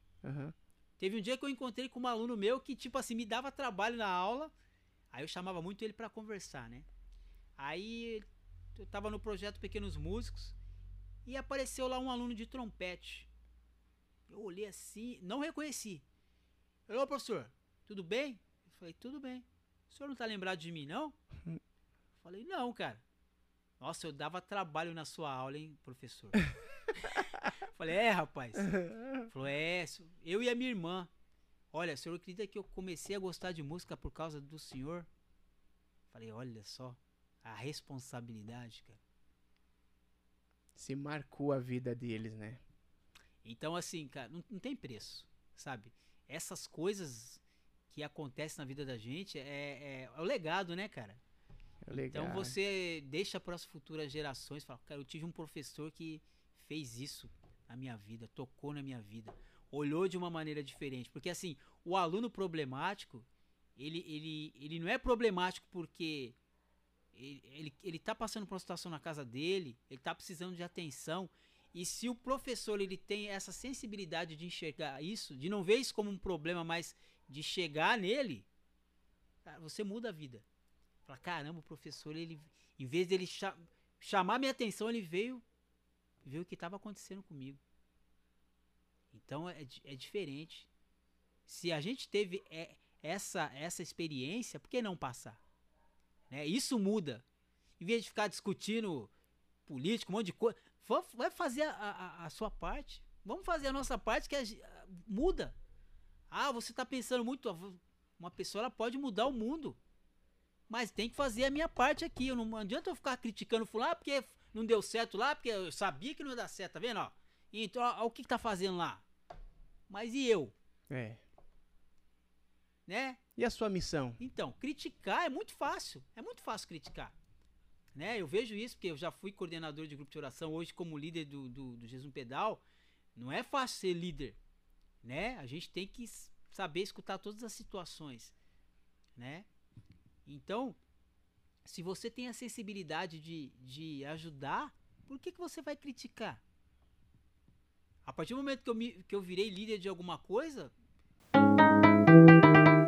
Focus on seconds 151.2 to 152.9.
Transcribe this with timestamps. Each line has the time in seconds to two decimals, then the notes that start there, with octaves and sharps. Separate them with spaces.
151.34 G#2 C#4
151.58 D#4
151.70 G#2
151.83 E4
152.07 E3 G4
152.28 G4
152.43 D#3 E4
152.54 G4
152.66 E4